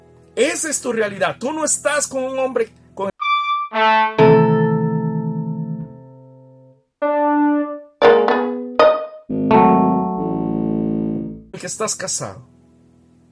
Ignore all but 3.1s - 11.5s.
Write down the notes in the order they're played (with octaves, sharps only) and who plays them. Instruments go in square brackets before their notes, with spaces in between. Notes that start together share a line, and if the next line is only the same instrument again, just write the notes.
[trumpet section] D6
A3
[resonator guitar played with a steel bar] C3 A4 [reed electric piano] D#3 E3 A3
[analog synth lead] D4
[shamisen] G#3 A#3 D5
B3 G#4
D#5
[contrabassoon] G#1
[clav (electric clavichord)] F#3 A3
[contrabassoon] A1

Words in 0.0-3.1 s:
Esa es tu realidad. Tú no estás con un hombre con